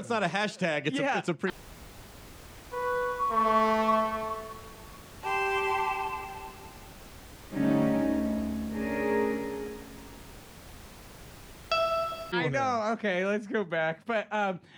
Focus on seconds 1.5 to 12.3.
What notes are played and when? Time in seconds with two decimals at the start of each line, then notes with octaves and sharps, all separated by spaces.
2.72 B4 C#6
3.31 A3
5.23 G4 A5 C6
7.51 D3 G3 A3 C#4 D#4
7.98 D2
8.72 A3 C#4 D4 G#4 A#4
11.72 E5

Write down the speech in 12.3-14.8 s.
I know. Okay, let's go back. But um,